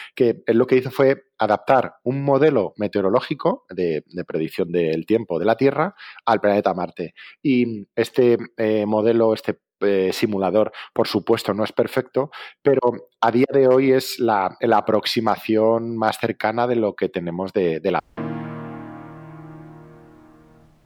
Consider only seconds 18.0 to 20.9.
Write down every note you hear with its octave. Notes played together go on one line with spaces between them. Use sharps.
A#2 D#3 A#3 C#4 E4 F4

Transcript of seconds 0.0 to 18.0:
que él lo que hizo fue adaptar un modelo meteorológico de, de predicción del tiempo de la Tierra al planeta Marte. Y este eh, modelo, este eh, simulador, por supuesto, no es perfecto, pero a día de hoy es la, aproximación más cercana de lo que tenemos de, la